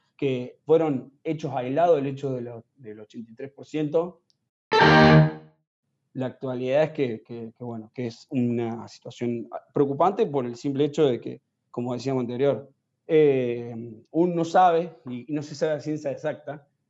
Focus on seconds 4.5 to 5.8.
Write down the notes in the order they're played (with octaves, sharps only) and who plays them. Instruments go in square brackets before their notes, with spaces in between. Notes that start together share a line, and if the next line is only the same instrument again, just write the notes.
[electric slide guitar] A4
D#3 A#3 D#4 G4 A#4